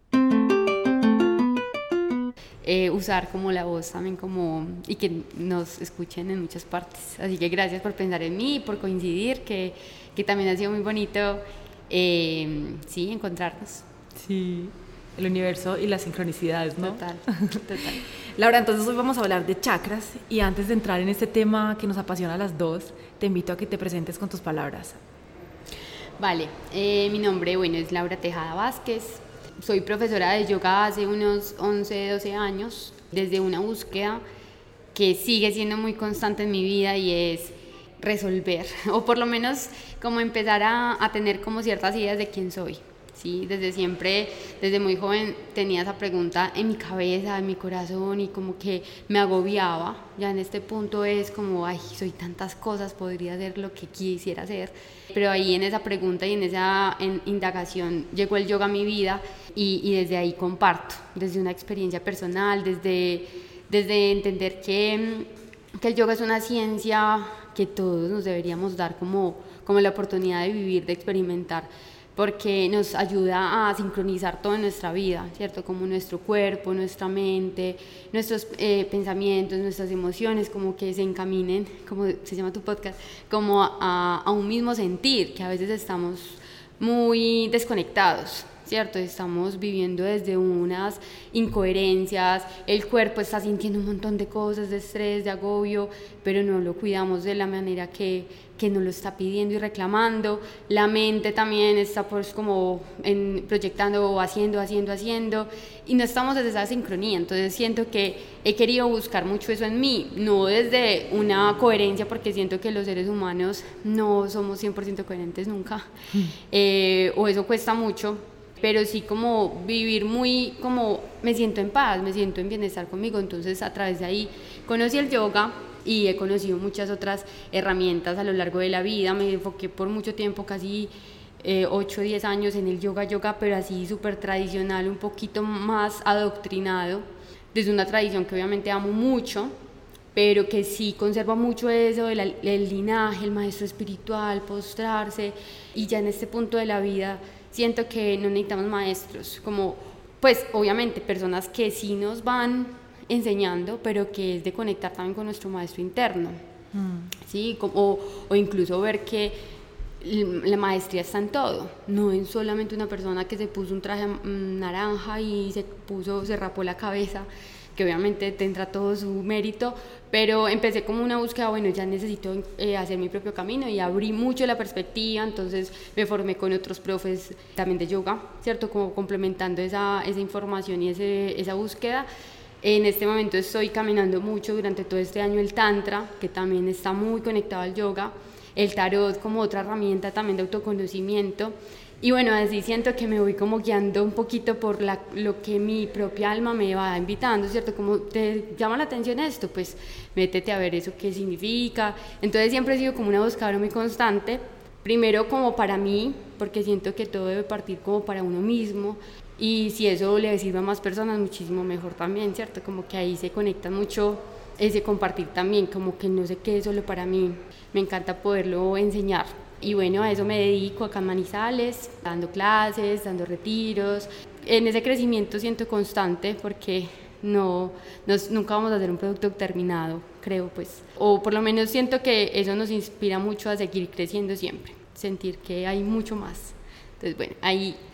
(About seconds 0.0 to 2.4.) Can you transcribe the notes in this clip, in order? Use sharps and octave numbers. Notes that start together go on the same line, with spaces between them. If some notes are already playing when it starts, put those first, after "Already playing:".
C4
A3
G4
D5
C4
A3
F4
B3
B4
D5
F4
B3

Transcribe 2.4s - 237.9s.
eh, usar como la voz también como y que nos escuchen en muchas partes. Así que gracias por pensar en mí, por coincidir, que, que también ha sido muy bonito, eh, sí, encontrarnos. Sí, el universo y las sincronicidades, ¿no? Total, total. Laura, entonces hoy vamos a hablar de chakras y antes de entrar en este tema que nos apasiona a las dos, te invito a que te presentes con tus palabras. Vale, eh, mi nombre, bueno, es Laura Tejada Vázquez, soy profesora de yoga hace unos 11, 12 años, desde una búsqueda que sigue siendo muy constante en mi vida y es resolver, o por lo menos como empezar a, a tener como ciertas ideas de quién soy. ¿Sí? Desde siempre, desde muy joven tenía esa pregunta en mi cabeza, en mi corazón y como que me agobiaba. Ya en este punto es como, ay, soy tantas cosas, podría hacer lo que quisiera hacer. Pero ahí en esa pregunta y en esa indagación llegó el yoga a mi vida y, desde ahí comparto, desde una experiencia personal, desde, entender que, el yoga es una ciencia que todos nos deberíamos dar como la oportunidad de vivir, de experimentar porque nos ayuda a sincronizar toda nuestra vida, ¿cierto? Como nuestro cuerpo, nuestra mente, nuestros eh, pensamientos, nuestras emociones, como que se encaminen, como se llama tu podcast, como a, a un mismo sentir, que a veces estamos muy desconectados. ¿Cierto? Estamos viviendo desde unas incoherencias, el cuerpo está sintiendo un montón de cosas, de estrés, de agobio, pero no lo cuidamos de la manera que, que nos lo está pidiendo y reclamando. La mente también está pues como en, proyectando o haciendo, haciendo, haciendo, y no estamos desde esa sincronía. Entonces siento que he querido buscar mucho eso en mí, no desde una coherencia, porque siento que los seres humanos no somos 100% coherentes nunca, mm. eh, o eso cuesta mucho pero sí como vivir muy, como me siento en paz, me siento en bienestar conmigo, entonces a través de ahí conocí el yoga y he conocido muchas otras herramientas a lo largo de la vida, me enfoqué por mucho tiempo, casi 8 o 10 años en el yoga yoga, pero así súper tradicional, un poquito más adoctrinado, desde una tradición que obviamente amo mucho, pero que sí conserva mucho eso del linaje, el maestro espiritual, postrarse, y ya en este punto de la vida siento que no necesitamos maestros, como pues obviamente personas que sí nos van enseñando, pero que es de conectar también con nuestro maestro interno, mm. ¿sí? o, o incluso ver que la maestría está en todo, no en solamente una persona que se puso un traje mm, naranja y se puso, se rapó la cabeza, que obviamente tendrá todo su mérito, pero empecé como una búsqueda, bueno, ya necesito eh, hacer mi propio camino y abrí mucho la perspectiva, entonces me formé con otros profes también de yoga, ¿cierto? Como complementando esa, esa información y ese, esa búsqueda. En este momento estoy caminando mucho durante todo este año el Tantra, que también está muy conectado al yoga, el tarot como otra herramienta también de autoconocimiento y bueno, así siento que me voy como guiando un poquito por la, lo que mi propia alma me va invitando, ¿cierto? Como te llama la atención esto, pues métete a ver eso qué significa. Entonces siempre he sido como una buscadora muy constante, primero como para mí, porque siento que todo debe partir como para uno mismo. Y si eso le sirve a más personas, muchísimo mejor también, ¿cierto? Como que ahí se conecta mucho ese compartir también, como que no qué es solo para mí. Me encanta poderlo enseñar. Y bueno, a eso me dedico acá en Manizales, dando clases, dando retiros. En ese crecimiento siento constante porque No, nos, nunca vamos a hacer un producto terminado, creo, pues. O por lo menos siento que eso nos inspira mucho a seguir creciendo siempre, sentir que hay mucho más. Entonces, bueno, ahí